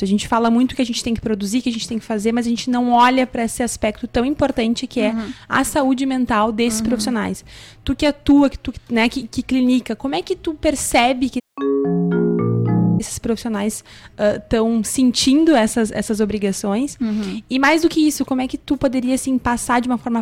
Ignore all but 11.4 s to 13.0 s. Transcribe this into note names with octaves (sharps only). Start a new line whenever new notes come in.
C#4 G#4
F3
A#3 F4 G#4
A#2
F3 G#3 D#4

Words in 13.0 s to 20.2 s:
esses profissionais estão uh, sentindo essas, essas obrigações? Uhum. E mais do que isso, como é que tu poderia assim passar de uma forma